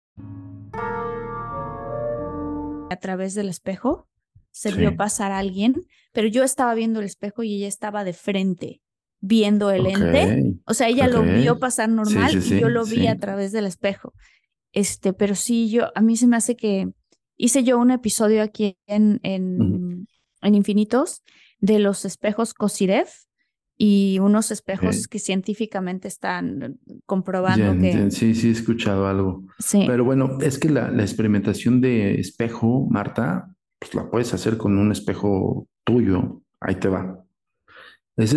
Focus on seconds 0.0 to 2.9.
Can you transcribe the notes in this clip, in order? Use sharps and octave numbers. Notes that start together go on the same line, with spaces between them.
D#1 G#2 C#4
D#1 A#2 G3 G#3 A#3 A4
E2 D3 C#5
B2 D5
E2 D4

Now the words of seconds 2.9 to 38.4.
a través del espejo se vio pasar a alguien, pero yo estaba viendo el espejo y ella estaba de frente viendo el ente. O sea, ella lo vio pasar normal y yo lo vi a través del espejo. Este, pero sí, yo, a mí se me hace que hice yo un episodio aquí en, en, en Infinitos de los espejos Kosirev y unos espejos que científicamente están comprobando que... Sí, sí, he escuchado algo. Sí. Pero bueno, es que la, la experimentación de espejo, Marta, pues la puedes hacer con un espejo tuyo. Ahí te va. Ese